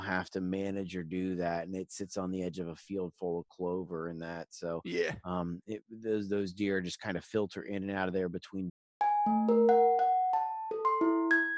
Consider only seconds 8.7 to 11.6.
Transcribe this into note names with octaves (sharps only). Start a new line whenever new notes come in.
G#5
A3
A#4
F#5
F#5
A5
A4
C6
E4
G#6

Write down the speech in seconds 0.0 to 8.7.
have to manage or do that, and it sits on the edge of a field full of clover and that. So yeah. um, it, those those deer just kind of filter in and out of there between